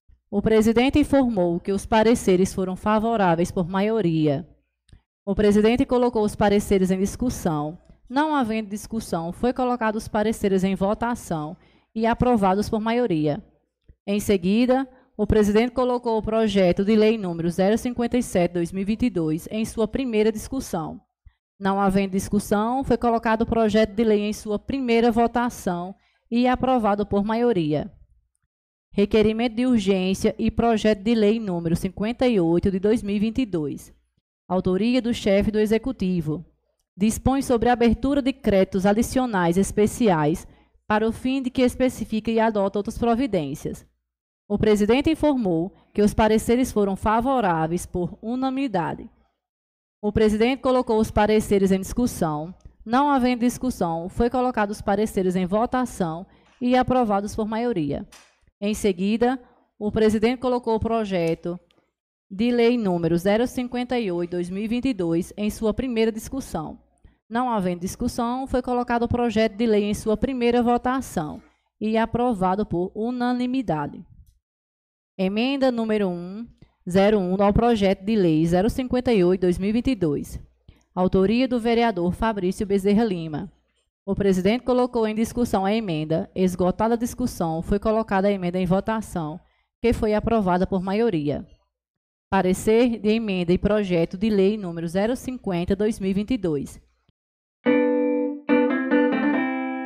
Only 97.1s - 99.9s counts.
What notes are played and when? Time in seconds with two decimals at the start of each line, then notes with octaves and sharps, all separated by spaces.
97.66 B3 D4
98.49 B3 D4
98.70 C4 E4
98.91 B3 D4
99.12 A3 C4
99.23 D4
99.33 C4 E4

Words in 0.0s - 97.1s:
O presidente informou que os pareceres foram favoráveis por maioria. O presidente colocou os pareceres em discussão. Não havendo discussão, foi colocado os pareceres em votação e aprovados por maioria. Em seguida, o presidente colocou o projeto de lei número 057/2022 em sua primeira discussão. Não havendo discussão, foi colocado o projeto de lei em sua primeira votação e aprovado por maioria. Requerimento de urgência e projeto de lei número 58 de 2022 autoria do chefe do Executivo, dispõe sobre a abertura de créditos adicionais especiais para o fim de que especifica e adota outras providências. O presidente informou que os pareceres foram favoráveis por unanimidade. O presidente colocou os pareceres em discussão. Não havendo discussão, foi colocado os pareceres em votação e aprovados por maioria. Em seguida, o presidente colocou o projeto de Lei número 058/2022 em sua primeira discussão. Não havendo discussão, foi colocado o projeto de lei em sua primeira votação e aprovado por unanimidade. Emenda número 1, 01 ao projeto de lei 058/2022. Autoria do vereador Fabrício Bezerra Lima. O presidente colocou em discussão a emenda. Esgotada a discussão, foi colocada a emenda em votação, que foi aprovada por maioria. Parecer de emenda e projeto de lei número 050/2022,